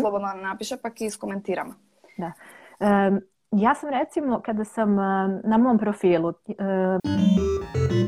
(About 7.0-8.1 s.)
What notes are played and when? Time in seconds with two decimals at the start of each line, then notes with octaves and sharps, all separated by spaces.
7.04 G2 G3 D4
7.18 F#3 G#3
7.37 D#2 G4
7.61 A1
7.75 F2 C3 A4
7.90 A#2 G3 F4